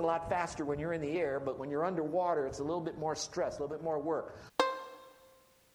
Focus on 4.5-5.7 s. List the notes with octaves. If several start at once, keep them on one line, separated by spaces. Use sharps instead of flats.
C5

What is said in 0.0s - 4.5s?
a lot faster when you're in the air, but when you're underwater, it's a little bit more stress, a little bit more work.